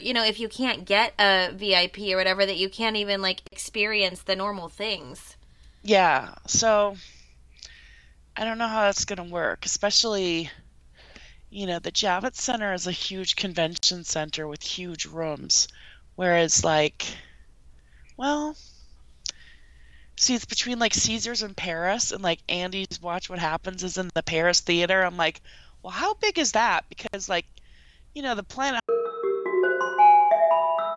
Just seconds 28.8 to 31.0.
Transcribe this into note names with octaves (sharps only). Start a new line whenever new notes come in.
A#4
E6
G4
F#4
C5
C6
G#5
E5
B5
E6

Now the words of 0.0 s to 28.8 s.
you know if you can't get a VIP or whatever that you can't even like experience the normal things. Yeah, so I don't know how that's gonna work, especially you know, the Javits Center is a huge convention center with huge rooms, whereas like, well, see, it's between like Caesars and Paris, and like Andy's Watch What Happens is in the Paris theater. I'm like, well, how big is that? Because like, you know, the Planet